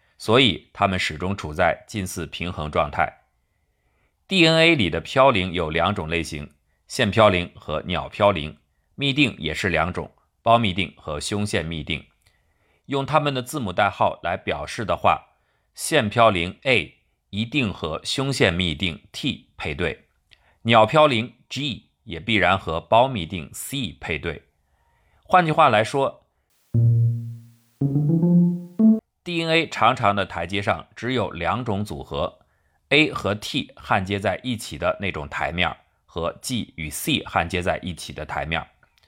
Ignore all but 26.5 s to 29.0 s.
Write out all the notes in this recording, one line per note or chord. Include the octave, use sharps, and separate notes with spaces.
A#2
C#3
D3
E3
F3
A3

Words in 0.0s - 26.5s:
所以它们始终处在近似平衡状态。DNA 里的嘌呤有两种类型：腺嘌呤和鸟嘌呤。嘧啶也是两种：胞嘧啶和胸腺嘧啶。用它们的字母代号来表示的话，腺嘌呤 A 一定和胸腺嘧啶 T 配对，鸟嘌呤 G 也必然和胞嘧啶 C 配对。换句话来说